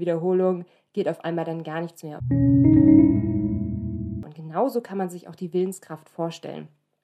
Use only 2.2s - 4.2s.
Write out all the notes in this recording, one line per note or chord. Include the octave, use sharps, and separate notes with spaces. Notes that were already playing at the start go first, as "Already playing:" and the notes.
Already playing: B2
E3 C#4
C#3
G#2 D#4
C#4
G3
D#4
A#2 E4
G#3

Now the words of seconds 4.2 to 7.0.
Und genauso kann man sich auch die Willenskraft vorstellen.